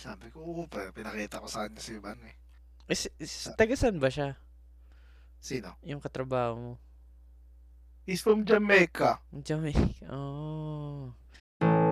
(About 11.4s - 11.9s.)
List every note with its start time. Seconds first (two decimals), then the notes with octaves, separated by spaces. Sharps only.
11.61 A1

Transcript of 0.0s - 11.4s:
Sabi ko, oo, pa, pinakita ko sa kanya si Ivan eh. Eh, s- s- taga saan ba siya? Sino? Yung katrabaho mo? He's from Jamaica. Jamaica. Oh.